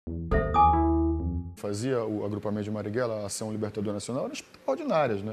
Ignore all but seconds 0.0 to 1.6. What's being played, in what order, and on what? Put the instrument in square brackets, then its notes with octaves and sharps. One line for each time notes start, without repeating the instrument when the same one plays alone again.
[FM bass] E2
[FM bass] G#1 [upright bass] D#2 [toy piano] A4 C5 E5
[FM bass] E2 [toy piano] G#5 D6 D#6
[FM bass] E4
F2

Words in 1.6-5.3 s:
fazia, o agrupamento de Marighella, a Ação Libertadora Nacional, eram extraordinárias, né?